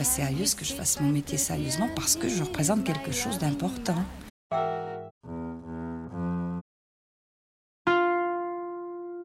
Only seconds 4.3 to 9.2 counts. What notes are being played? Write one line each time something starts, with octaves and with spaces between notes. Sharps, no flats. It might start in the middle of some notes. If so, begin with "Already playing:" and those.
G#2 E3 F#4 G#4 A#4 E5 G5 E6
E2
E2
F2
F4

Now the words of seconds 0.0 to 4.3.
sérieuse, que je fasse mon métier sérieusement, parce que je représente quelque chose d'important.